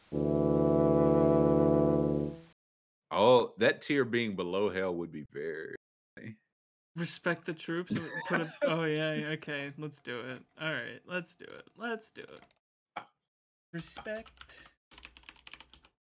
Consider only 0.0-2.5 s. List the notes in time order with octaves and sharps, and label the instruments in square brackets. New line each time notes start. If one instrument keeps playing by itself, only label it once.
[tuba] D2 [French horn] E3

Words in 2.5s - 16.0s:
Oh, that tier being below hell would be very. Respect the troops. Put a, oh yeah, yeah, okay. Let's do it. All right, let's do it. Let's do it. Respect.